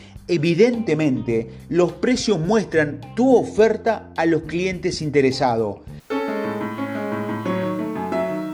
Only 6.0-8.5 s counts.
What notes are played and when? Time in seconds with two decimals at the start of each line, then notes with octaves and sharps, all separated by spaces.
6.10 C#4 A4
6.28 G#3
6.44 A2
6.61 A2
6.78 C#4
6.95 G#3
7.12 A2
7.29 A2
7.45 F#3 C#5
7.62 D#3
7.79 A3
7.96 F#2
8.12 F#3 E5
8.29 D#3